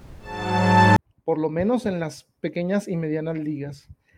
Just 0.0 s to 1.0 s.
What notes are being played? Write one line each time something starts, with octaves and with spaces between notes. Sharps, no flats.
G#2 F#3 A5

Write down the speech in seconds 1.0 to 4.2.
por lo menos en las pequeñas y medianas ligas.